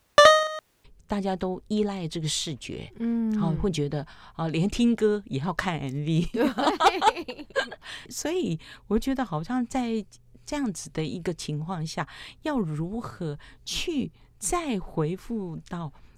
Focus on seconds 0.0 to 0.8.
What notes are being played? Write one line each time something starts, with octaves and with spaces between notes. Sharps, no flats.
D5
D#5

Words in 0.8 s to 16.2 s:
大家都依赖这个视觉，嗯好、会觉得啊，连听歌也要看 MV。所以我觉得好像在这样子的一个情况下，要如何去再回复到